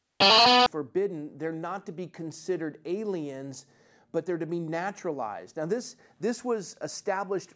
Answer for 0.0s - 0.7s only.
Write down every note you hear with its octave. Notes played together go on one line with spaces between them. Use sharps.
G3
A3
A#3
B3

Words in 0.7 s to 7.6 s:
forbidden, they're not to be considered aliens but they're to be naturalized. Now, this, this was established